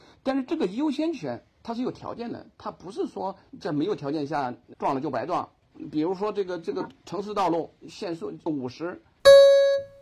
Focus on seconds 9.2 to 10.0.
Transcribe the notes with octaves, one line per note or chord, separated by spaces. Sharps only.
C#5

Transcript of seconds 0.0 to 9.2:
但是这个优先权它是有条件的，它不是说在没有条件下撞了就白撞。比如说这个这个城市道路限速五十，